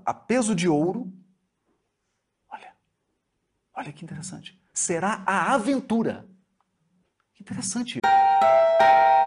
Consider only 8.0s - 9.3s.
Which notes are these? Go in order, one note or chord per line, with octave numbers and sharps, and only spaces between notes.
A#4 G5
E5
A#4 G5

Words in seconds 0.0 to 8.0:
a peso de ouro. Olha, olha que interessante. Será a aventura. Que interessante